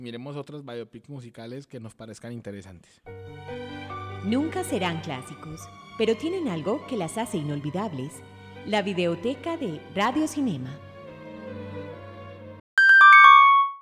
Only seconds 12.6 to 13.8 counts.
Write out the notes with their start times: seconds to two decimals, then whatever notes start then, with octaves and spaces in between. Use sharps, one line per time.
12.78 G6
12.89 G6
13.01 D6
13.13 C#7
13.24 C#6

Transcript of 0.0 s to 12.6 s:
miremos otras biopics musicales que nos parezcan interesantes. Nunca serán clásicos, pero tienen algo que las hace inolvidables. La videoteca de Radio Cinema.